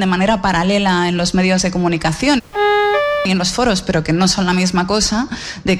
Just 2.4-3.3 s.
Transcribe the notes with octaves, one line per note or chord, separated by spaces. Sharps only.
G#4
D5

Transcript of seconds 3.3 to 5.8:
y en los foros, pero que no son la misma cosa, de